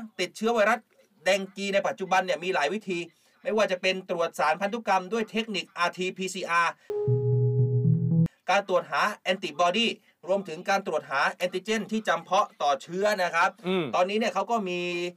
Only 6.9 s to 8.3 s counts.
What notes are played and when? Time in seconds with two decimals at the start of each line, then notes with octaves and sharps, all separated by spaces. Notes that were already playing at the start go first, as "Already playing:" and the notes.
Already playing: G#4
7.07 B2
7.33 B2
7.59 B2
7.84 E3
8.11 E3